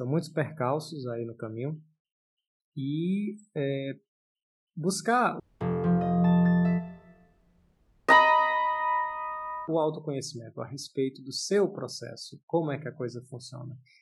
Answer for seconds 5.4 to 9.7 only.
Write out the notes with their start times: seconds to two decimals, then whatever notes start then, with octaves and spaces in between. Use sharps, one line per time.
5.61 F1
5.84 F3
6.01 D#5
6.24 A5
6.45 A6
6.65 E5
8.08 D#5 A#5 B5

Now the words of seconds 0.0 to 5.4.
muitos percalços aí no caminho e é, buscar